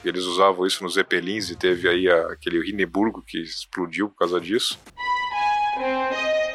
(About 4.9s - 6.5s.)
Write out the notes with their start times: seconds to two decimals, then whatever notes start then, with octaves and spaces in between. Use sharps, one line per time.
5.01 B5
5.35 G#5
5.79 C4
6.16 D#5